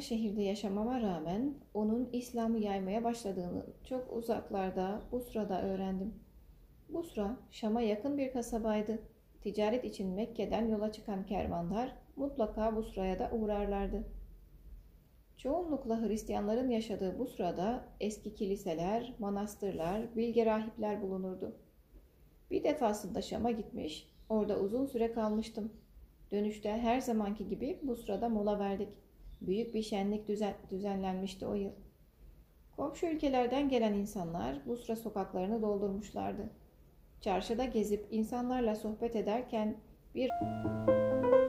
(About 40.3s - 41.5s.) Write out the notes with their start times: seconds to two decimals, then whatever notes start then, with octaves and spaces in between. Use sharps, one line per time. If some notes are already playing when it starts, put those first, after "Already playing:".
Already playing: F5
40.41 A2
40.64 A2
40.88 A2 C5
41.11 C4
41.23 B4
41.32 C5